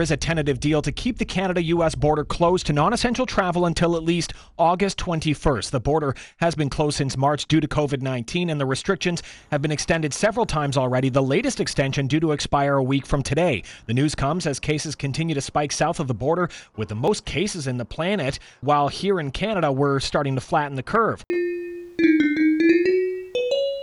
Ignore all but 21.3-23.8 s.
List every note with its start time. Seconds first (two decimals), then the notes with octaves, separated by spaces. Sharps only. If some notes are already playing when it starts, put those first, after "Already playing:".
Already playing: F4
21.99 E4
22.04 D#4
22.20 D4
22.37 D#4
22.60 E4
22.69 F4
22.85 F#4
23.35 B4
23.51 C#5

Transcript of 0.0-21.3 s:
is a tentative deal to keep the Canada US border closed to non essential travel until at least August 21st. The border has been closed since March due to COVID 19, and the restrictions have been extended several times already, the latest extension due to expire a week from today. The news comes as cases continue to spike south of the border, with the most cases in the planet, while here in Canada, we're starting to flatten the curve.